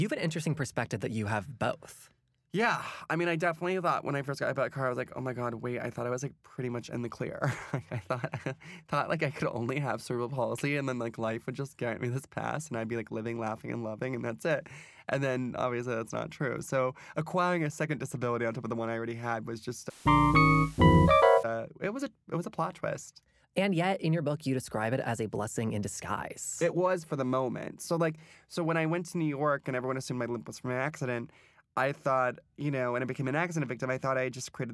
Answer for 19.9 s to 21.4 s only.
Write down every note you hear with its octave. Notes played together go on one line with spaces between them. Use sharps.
A#1 D3 D4 A#5 C6 D6
G#1 D#3 C#4 C#6 D#6 C#7
G1 E2 D#3 F3 B5
C#5 D#5 D6
A#4 C5 C#5 E5 F#5 B5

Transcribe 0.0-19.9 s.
you have an interesting perspective that you have both yeah, I mean, I definitely thought when I first got a car, I was like, "Oh my god, wait!" I thought I was like pretty much in the clear. I thought, thought like I could only have cerebral palsy, and then like life would just grant me this pass, and I'd be like living, laughing, and loving, and that's it. And then obviously that's not true. So acquiring a second disability on top of the one I already had was just